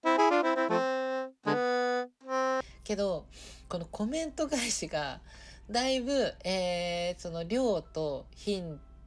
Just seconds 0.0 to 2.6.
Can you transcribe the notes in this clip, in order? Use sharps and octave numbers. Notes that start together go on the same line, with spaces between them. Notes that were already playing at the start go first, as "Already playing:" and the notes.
C4 E4
E4 G#4
D4 F4
C4 E4
C4 E4
F3 A3 C4
D3 G#3 B3
C4